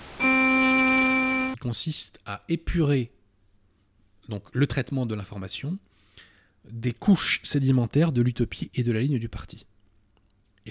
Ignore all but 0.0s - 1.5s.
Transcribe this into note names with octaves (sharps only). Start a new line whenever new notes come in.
C4 D7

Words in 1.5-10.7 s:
consiste à épurer donc le traitement de l'information des couches sédimentaires de l'utopie et de la ligne du parti. Et